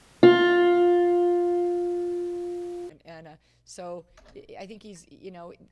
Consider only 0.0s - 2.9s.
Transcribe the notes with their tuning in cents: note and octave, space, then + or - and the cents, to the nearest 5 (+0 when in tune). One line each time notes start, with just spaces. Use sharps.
F4 +10